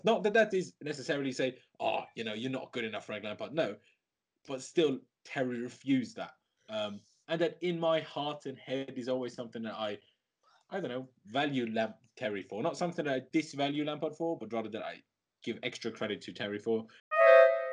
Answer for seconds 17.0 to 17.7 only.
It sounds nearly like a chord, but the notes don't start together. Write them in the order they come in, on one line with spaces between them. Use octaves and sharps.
D#5 E5 C#5 C5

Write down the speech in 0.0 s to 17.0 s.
Not that that is necessarily say, oh, you know, you're not good enough, Frank Lampard. No, but still, Terry refused that. Um, and that in my heart and head is always something that I, I don't know, value Lamp Terry for. Not something that I disvalue Lampard for, but rather that I give extra credit to Terry for.